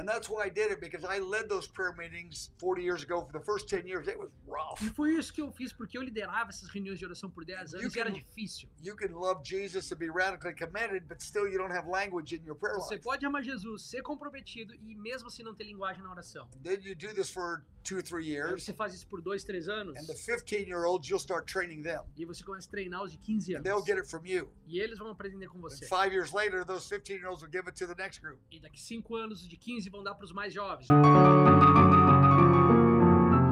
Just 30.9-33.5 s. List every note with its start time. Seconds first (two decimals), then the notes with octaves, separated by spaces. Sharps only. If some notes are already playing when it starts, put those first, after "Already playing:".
Already playing: D3 D#6
31.04 C#6
31.14 F#3
31.25 D6
31.46 F#2 D#6
31.61 D#6
31.76 F#2 D6
31.92 D#6
32.07 C#3 D#6
32.23 D#6
32.31 C#6
32.38 F3 D6
32.53 C#6
32.69 A#3
33.00 F2
33.31 C3 E6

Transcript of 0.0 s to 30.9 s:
And that's why I did it because I led those prayer meetings 40 years ago. For the first 10 years, it was rough. E foi isso que eu fiz, porque eu liderava essas reuniões de oração por 10 anos e era can- difícil. You can love Jesus and be radically committed, but still you don't have language in your prayer Você life. pode amar Jesus, ser comprometido e mesmo assim não ter linguagem na oração. Then you do this for two or three years, você faz isso por dois, três anos and the 15 year olds, you'll start training them. e você começa a treinar os de 15 And they'll anos. get it from you. E eles vão aprender com And você. five years later, those 15 year olds will give it to the next group. E daqui cinco anos os de 15 vão dar para os mais jovens.